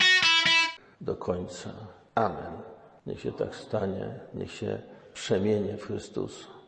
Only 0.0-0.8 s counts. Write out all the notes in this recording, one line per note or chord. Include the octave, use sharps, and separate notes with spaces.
F#4
E4
E4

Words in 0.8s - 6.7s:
do końca. Amen. Niech się tak stanie, niech się przemienię w Chrystusa